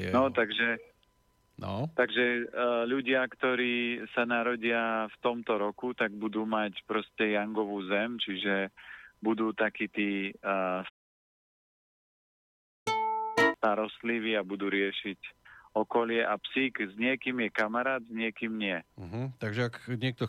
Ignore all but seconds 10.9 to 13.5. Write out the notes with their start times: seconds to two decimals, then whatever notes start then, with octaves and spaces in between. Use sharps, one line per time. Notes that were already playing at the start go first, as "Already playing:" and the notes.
12.87 A4
13.38 C#4 E4 A#4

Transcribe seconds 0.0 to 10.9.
je no, takže, no. takže uh, ľudia, ktorí sa narodia v tomto roku, tak budú mať proste Jangovú zem, čiže budú takí tí uh,